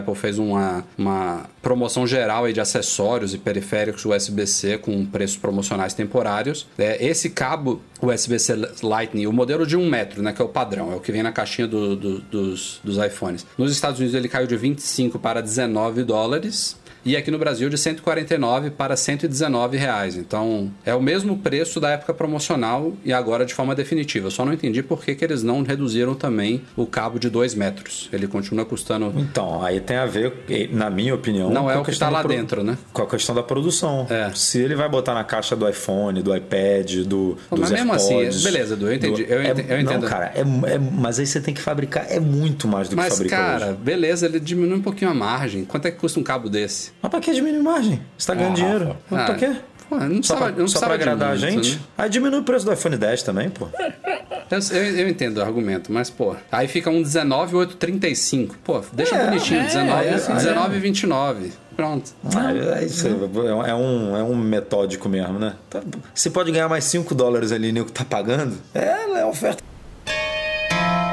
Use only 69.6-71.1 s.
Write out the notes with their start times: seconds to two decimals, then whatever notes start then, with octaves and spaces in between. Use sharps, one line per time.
70.07 C#5 D#5 A5
70.70 F3 E4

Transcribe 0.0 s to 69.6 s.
Apple fez uma, uma promoção geral aí de acessórios e periféricos USB-C com preços promocionais temporários. É, esse cabo USB-C Lightning, o modelo de 1 metro, né, que é o padrão, é o que vem na caixinha do, do, dos, dos iPhones. Nos Estados Unidos ele caiu de 25 para 19 dólares e aqui no Brasil de 149 para 119 reais. Então é o mesmo preço da época promocional e agora de forma definitiva. Eu só não entendi por que, que eles não reduziram também o cabo de 2 metros. Ele continua custando. Então, aí tem a ver, na minha opinião, não é o que está lá pro... dentro, né? Com a questão da produção. É. Se ele vai botar na caixa do iPhone, do iPad, do. Pô, dos mas mesmo assim, AirPods, assim, beleza, Edu, eu entendi. Do... Eu, é, eu entendo. Não, cara, é, é, mas aí você tem que fabricar, é muito mais do mas, que fabricar. Mas, cara, hoje. beleza, ele diminui um pouquinho a margem. Quanto é que custa um cabo desse? Mas pra que diminuir margem? Você tá ganhando ah, dinheiro. Mas ah, pra quê? Pô, não só pra, não só pra agradar a gente? Né? Aí diminui o preço do iPhone 10 também, pô. Eu, eu, eu entendo o argumento, mas, pô, aí fica um 19,835. Pô, deixa É, bonitinho, é, 19, é assim, 19,29. Pronto. Ah, é isso aí, é um, é um metódico mesmo, né? Tá- Você pode ganhar mais 5 dólares ali no que tá pagando. É, é oferta